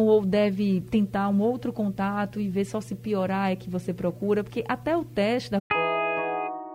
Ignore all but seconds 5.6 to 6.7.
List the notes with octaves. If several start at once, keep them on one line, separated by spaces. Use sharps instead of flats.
E3 D#4 G#4
D#4 F#4 D#5